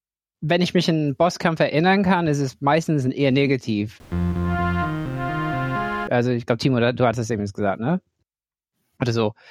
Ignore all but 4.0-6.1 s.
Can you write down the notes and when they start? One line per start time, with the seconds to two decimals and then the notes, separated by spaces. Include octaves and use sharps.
4.12 F2
4.35 F2 F4
4.59 F2
4.82 D#3
5.05 C3 F4
5.29 D#3
5.52 C3
5.76 G#3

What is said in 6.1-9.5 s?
Also ich glaube, Timo, du hattest es eben gesagt, ne? Oder so.